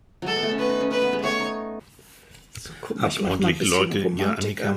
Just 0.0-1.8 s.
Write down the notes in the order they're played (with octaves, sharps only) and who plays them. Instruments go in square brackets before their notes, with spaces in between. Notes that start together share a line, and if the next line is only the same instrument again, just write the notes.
[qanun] F#3 G#3 [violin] A4
[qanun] B3
A3
C#4
[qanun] B3 [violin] B4
[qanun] D#4
C#4
[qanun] C#4 [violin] B4
[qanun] B3
G#3
[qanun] A3 B3 [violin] C#5
[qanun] D#4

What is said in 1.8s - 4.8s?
So, guck mal, Habt ordentlich Leute. Ja, Annika an.